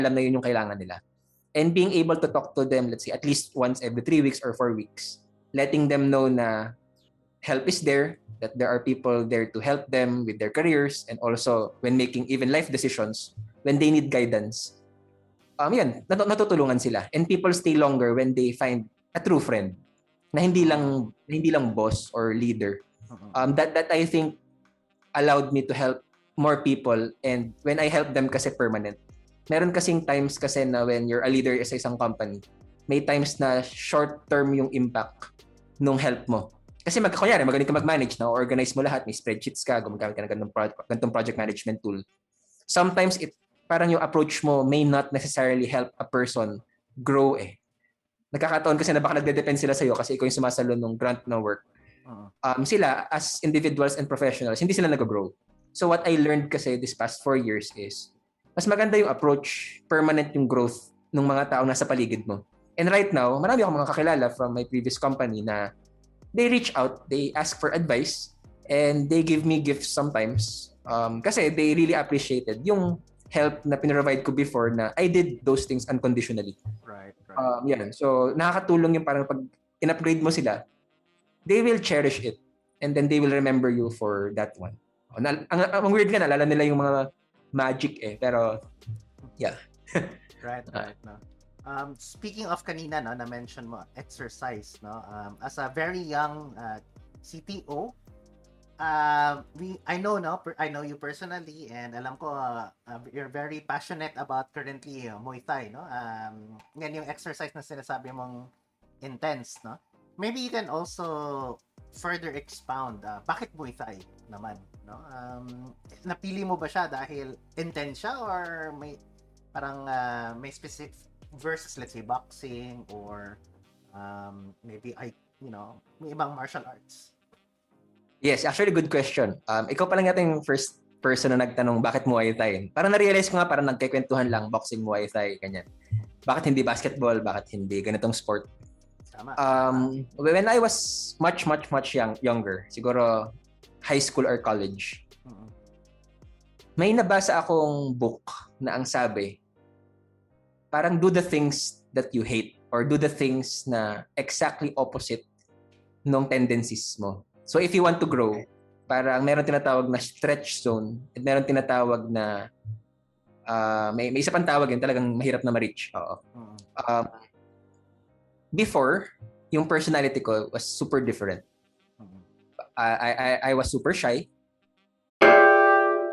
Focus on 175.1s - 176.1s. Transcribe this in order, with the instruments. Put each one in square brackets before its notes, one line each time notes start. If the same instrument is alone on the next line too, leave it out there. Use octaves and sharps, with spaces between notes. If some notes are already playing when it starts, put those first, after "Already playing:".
[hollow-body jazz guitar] F4 G#4 C#5 [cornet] G4 [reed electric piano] D5 E5 G6